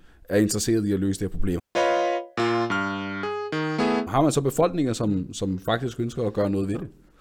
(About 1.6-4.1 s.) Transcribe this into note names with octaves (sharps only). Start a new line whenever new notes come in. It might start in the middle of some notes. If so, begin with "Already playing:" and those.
F4 B4 C#5 D#5 F5 B5
A#2 F4
G2 F6
G#4
D#3
A3 B3 E4 G#4 E5